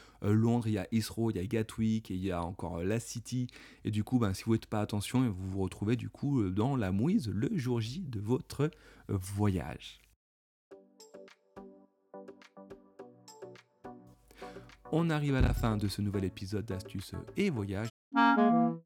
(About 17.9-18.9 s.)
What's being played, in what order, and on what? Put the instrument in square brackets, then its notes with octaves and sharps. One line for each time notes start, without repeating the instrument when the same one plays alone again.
[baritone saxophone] A#3 [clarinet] C#4
[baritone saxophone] G#3 [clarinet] A#3
[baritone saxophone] E3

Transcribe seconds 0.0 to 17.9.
Euh, Londres, il y a Heathrow, il y a Gatwick, et il y a encore la City. Et du coup, ben, si vous n'êtes pas attention, vous vous retrouvez du coup dans la mouise le jour J de votre voyage. On arrive à la fin de ce nouvel épisode d'Astuces et Voyage.